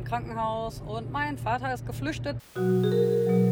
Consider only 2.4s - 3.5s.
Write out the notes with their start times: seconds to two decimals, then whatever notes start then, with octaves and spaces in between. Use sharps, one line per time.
2.56 B2 F#3 F#4
2.84 G#4
2.92 A#4
3.26 B2 F#3